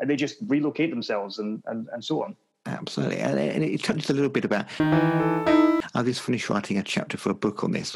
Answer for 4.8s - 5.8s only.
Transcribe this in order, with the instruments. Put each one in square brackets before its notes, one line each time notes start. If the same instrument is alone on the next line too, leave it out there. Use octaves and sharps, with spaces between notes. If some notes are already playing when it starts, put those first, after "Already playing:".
Already playing: [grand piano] D#3 [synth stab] D#4
[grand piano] E3
A4
[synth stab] D#4 [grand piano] E4